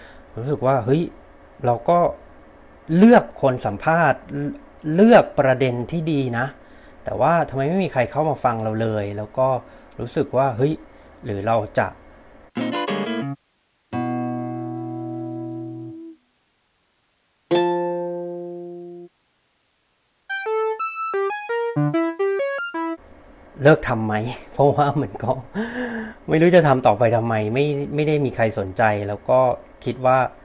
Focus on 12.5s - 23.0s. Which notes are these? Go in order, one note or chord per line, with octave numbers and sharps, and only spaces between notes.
A#2 C4 D#4
D4 F4 A#4 B4
D3 G3 G#3 A#3 G#4 C#5
A2 A#3 E4
C#3
B2 E4
F3 A5
G5
A4
E6
G4
G#5
A#4
D3
E4
G4
C#5
F6
E4